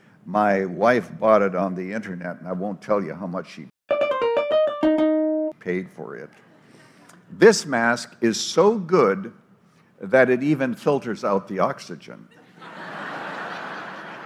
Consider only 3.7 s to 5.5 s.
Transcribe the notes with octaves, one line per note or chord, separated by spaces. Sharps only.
D5
D5
C5
A#4
D5
D#5
D5
D#4
D#4